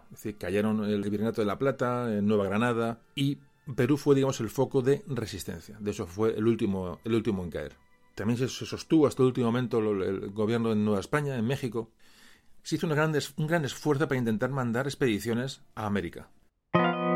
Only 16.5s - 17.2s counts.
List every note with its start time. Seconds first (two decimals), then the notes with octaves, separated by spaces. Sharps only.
16.75 F3 D#5
16.79 B3
16.84 F5
16.93 D#5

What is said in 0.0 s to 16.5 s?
Es decir, cayeron el virreinato de La Plata, en Nueva Granada, y Perú fue, digamos, el foco de resistencia. De eso fue el último, el último en caer. También se sostuvo hasta el último momento el gobierno en Nueva España, en México, se hizo un gran, esfuerzo para intentar mandar expediciones a América.